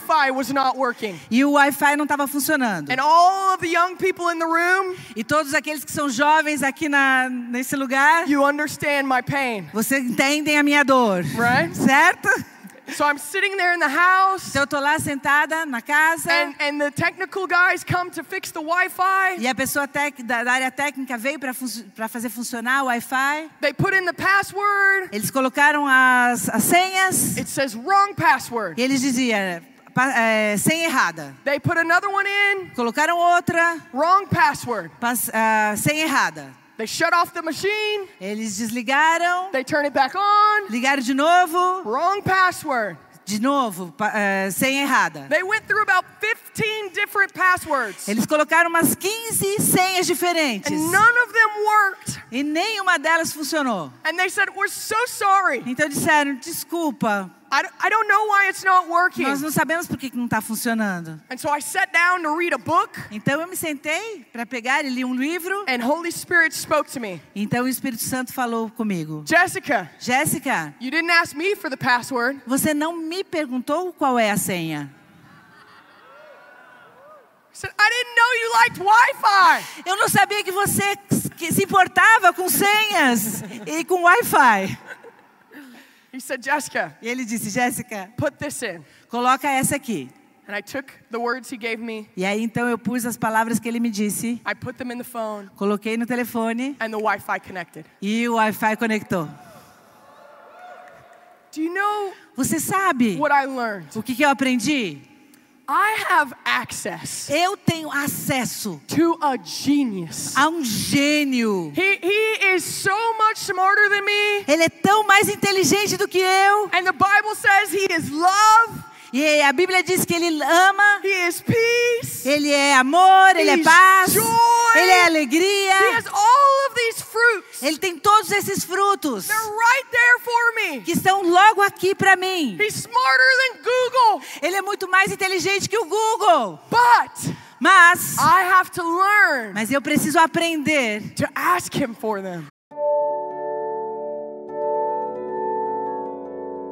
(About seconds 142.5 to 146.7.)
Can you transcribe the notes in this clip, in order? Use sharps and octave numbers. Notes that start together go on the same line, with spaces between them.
D3 D4
F#3
F4
D3 A4
A3
D3
F#3
D3 A4
B4
A3 A4
B4
A4
F#2
B4
A4
F3
F#2 B4
C#5
G#3
B4
F#2 A4
F3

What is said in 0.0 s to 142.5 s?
Fi was not working. e o Wi-Fi não estava funcionando. And all of the young people in the room, E todos aqueles que são jovens aqui na, nesse lugar, you understand my pain, vocês entendem a minha dor, right? certo? So I'm sitting there in the house, Então eu tô lá sentada na casa and, and the technical guys come to fix the Wi Fi. e a pessoa tec, da, da área técnica veio para fazer funcionar o Wi-Fi. They put in the password, Eles colocaram as, as senhas it says wrong password. e eles diziam é, senha errada. They put another one in, Colocaram outra wrong password. pas- ah, senha errada. They shut off the machine, Eles desligaram, they turn it back on, ligaram de novo, wrong password. de novo, é, senha errada. They went through about 15 different passwords, Eles colocaram umas 15 senhas diferentes and none of them worked. e nenhuma delas funcionou. And they said, We're so sorry. Então disseram: desculpa, I, d- I don't know why it's not working. nós não sabemos por que não está funcionando. And so I sat down to read a book, Então eu me sentei para pegar e li um livro. and Holy Spirit spoke to me. Então o Espírito Santo falou comigo: Jessica, Jéssica, you didn't ask me for the password. você não me perguntou qual é a senha. I said, I didn't know you liked Wi-Fi. Eu não sabia que você que se importava com senhas e com Wi-Fi. He said, Jessica, E ele disse: Jéssica, put this in. coloca essa aqui. And I took the words he gave me, E aí então eu pus as palavras que ele me disse, I put them in the phone, coloquei no telefone and the Wi-Fi connected. e o Wi-Fi conectou. Do you know Você sabe what I learned? o que, que eu aprendi? I have access Eu tenho acesso to a genius. a um gênio. He, he is so much smarter than me. Ele é tão mais inteligente do que eu. And the Bible says he is love, E a Bíblia diz que ele ama, he is peace, ele é amor, ele é paz, joy. ele é alegria. Fruits. Ele tem todos esses frutos They're right there for me. que estão logo aqui para mim. He's smarter than Google, Ele é muito mais inteligente que o Google. but Mas, I have to learn mas eu preciso aprender to ask him for them.